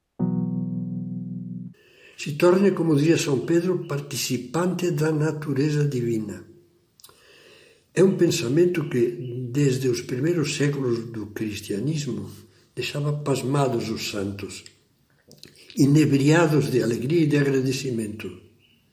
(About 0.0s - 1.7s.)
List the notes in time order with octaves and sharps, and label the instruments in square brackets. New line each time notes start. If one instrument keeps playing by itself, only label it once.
[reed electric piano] B2 E3 F#3 B3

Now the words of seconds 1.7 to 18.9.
Se torne, como dizia São Pedro, participante da natureza divina. É um pensamento que, desde os primeiros séculos do cristianismo, deixava pasmados os santos inebriados de alegria e de agradecimento.